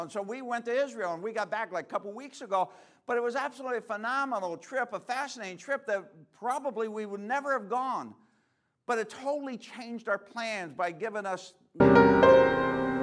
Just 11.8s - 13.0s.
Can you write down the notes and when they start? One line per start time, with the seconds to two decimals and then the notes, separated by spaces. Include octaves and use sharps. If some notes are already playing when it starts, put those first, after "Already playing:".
Already playing: E2 C3 G3 C#4 A#4
11.95 A#4
12.23 C5